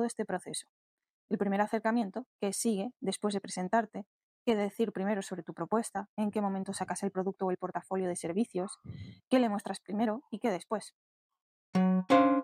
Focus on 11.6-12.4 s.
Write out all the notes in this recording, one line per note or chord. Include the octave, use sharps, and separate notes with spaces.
F#3
C#4 D4 C5 F5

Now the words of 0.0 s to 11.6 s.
este proceso. El primer acercamiento, que sigue después de presentarte, qué decir primero sobre tu propuesta, en qué momento sacas el producto o el portafolio de servicios, qué le muestras primero y qué después.